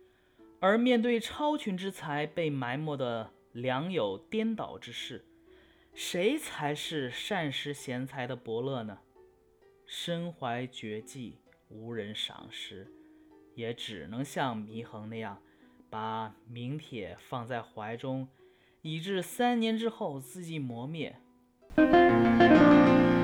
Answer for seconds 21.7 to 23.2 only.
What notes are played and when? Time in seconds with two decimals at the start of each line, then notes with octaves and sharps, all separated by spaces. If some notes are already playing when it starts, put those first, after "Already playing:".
21.78 C4 D#4
21.93 C4 F4
22.09 A#2
22.25 A#2
22.40 C4 F4
22.51 D#4
22.55 F3
22.61 D4
22.71 C4
22.87 C4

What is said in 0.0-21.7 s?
而面对超群之才被埋没的良友颠倒之势，谁才是善识贤才的伯乐呢？身怀绝技，无人赏识，也只能像祢衡那样，把名帖放在怀中，以致三年之后自己磨灭。